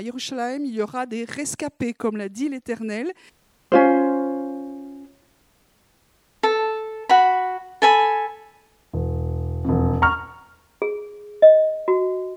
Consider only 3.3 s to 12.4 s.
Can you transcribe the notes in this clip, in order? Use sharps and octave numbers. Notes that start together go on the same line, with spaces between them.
C#4 F4 C5
A4
F#4 B5
A4 G#5 B5
E1
E1 F2
A#5 C#6 F6
G#4
D#5
F#4